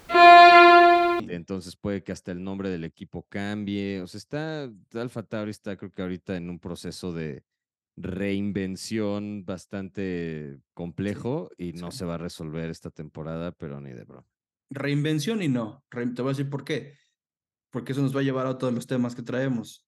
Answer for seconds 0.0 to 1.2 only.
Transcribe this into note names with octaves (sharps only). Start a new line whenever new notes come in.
F4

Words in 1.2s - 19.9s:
Este, entonces puede que hasta el nombre del equipo cambie. O sea, está, Alfa Tauri está creo que ahorita en un proceso de reinvención bastante complejo y no se va a resolver esta temporada, pero ni de broma. Reinvención y no. te voy a decir por qué. Porque eso nos va a llevar a todos los temas que traemos.